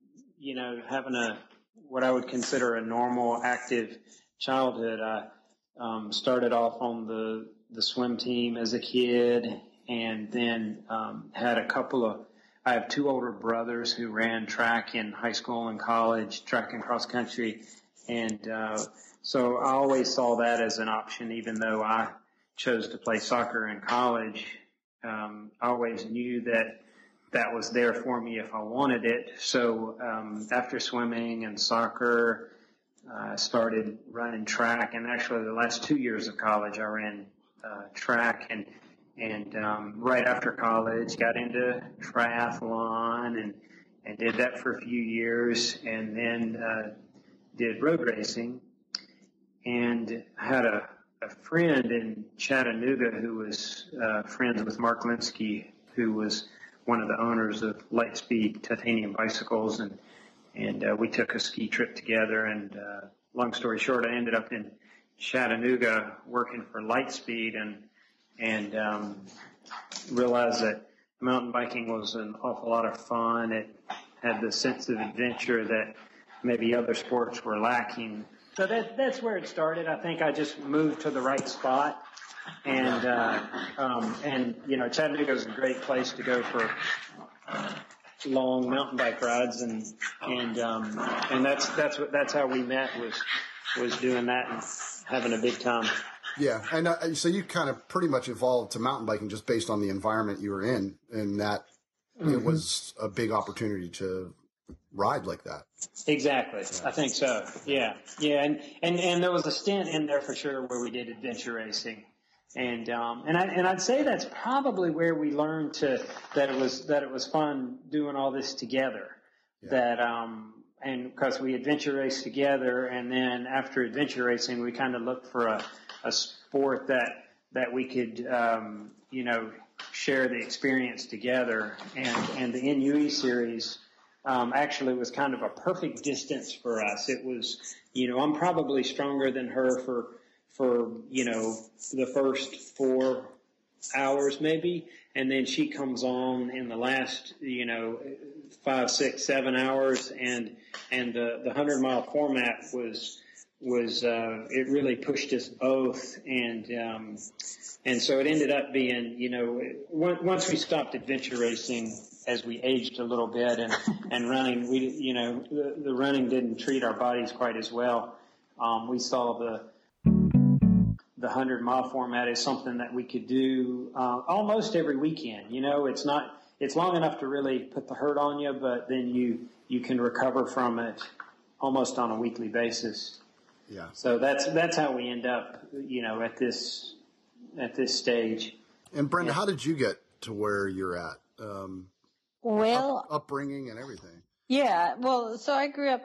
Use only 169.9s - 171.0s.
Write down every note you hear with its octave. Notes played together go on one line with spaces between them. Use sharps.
D2 F#3 A3
C#3 G3 B3
A1 F#3 A3